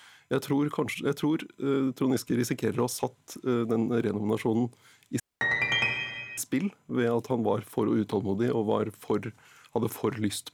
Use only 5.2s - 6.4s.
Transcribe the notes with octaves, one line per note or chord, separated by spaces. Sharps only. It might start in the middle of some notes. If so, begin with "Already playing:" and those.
A#6
B6
D7
G7
D#7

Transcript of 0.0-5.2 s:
Jeg tror, kanskje, jeg tror uh, Trond Giske risikerer å ha satt uh, den renominasjonen i